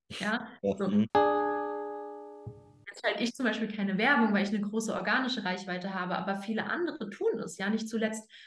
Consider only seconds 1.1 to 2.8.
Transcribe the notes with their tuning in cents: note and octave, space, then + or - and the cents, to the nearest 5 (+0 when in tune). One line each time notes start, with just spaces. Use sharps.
D4 +10 G#4 +0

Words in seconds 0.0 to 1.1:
Ja, so, mhm.